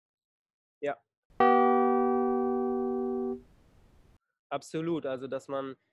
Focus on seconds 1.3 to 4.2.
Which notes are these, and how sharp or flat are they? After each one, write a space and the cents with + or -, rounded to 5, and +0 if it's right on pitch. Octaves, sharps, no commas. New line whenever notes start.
B3 -30 G4 -30